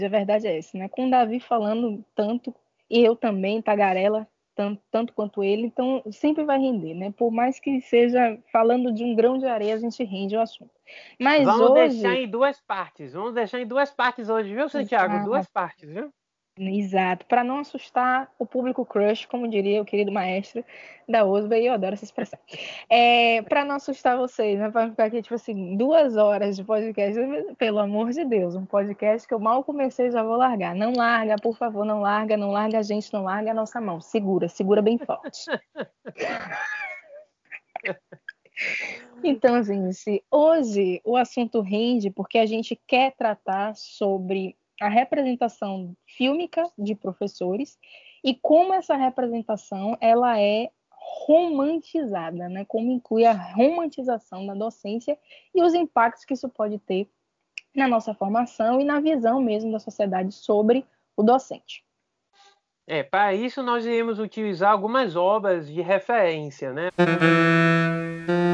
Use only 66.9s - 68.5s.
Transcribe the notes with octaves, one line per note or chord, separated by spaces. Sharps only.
F3
E3
E3
F3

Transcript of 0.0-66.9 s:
A verdade é essa, né? Com o Davi falando tanto, e eu também, tagarela, tanto, tanto quanto ele, então sempre vai render, né? Por mais que seja falando de um grão de areia, a gente rende o assunto. Mas Vamos hoje... deixar em duas partes. Vamos deixar em duas partes hoje, viu, Santiago? Exato. Duas partes, viu? Exato, para não assustar o público crush, como diria o querido maestro da USBA, e eu adoro essa expressão. É, para não assustar vocês, né? Para ficar aqui, tipo assim, duas horas de podcast, pelo amor de Deus, um podcast que eu mal comecei já vou largar. Não larga, por favor, não larga, não larga a gente, não larga a nossa mão. Segura, segura bem forte. Então, gente, hoje o assunto rende porque a gente quer tratar sobre a representação fílmica de professores e como essa representação ela é romantizada, né? Como inclui a romantização da docência e os impactos que isso pode ter na nossa formação e na visão mesmo da sociedade sobre o docente. É, para isso nós iremos utilizar algumas obras de referência, né?